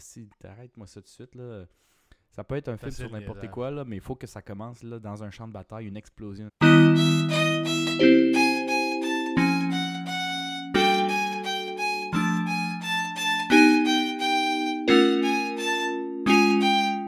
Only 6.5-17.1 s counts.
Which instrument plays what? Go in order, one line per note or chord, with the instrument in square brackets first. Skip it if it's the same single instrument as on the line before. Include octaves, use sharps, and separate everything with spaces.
[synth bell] D#3 G3 B3 E4 [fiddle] D#5
[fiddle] E5
D#5
E5
[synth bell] C4 E4 G4 C5
[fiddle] G#5
G#5
A5
[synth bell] F3 A#3 C#4 [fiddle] G#5
[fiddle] F#5
F#5
[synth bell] G3 A#3 D4 F#4 A4 [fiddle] G5
[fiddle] G#5
G5
G#5
[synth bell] F3 A3 D4 [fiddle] A5
[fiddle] G#5
A5
A5
[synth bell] B3 D#4 G4 [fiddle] G#5
[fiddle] G5
G5
[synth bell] A3 C#4 F4 A#4 [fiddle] F#5
[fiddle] G#5
A5
[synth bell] G#3 C#4 F4 [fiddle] G#5
[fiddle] G5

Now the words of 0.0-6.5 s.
Si, t'arrêtes-moi ça tout de suite, là. Ça peut être un film sur n'importe quoi, là, mais il faut que ça commence là, dans un champ de bataille, une explosion.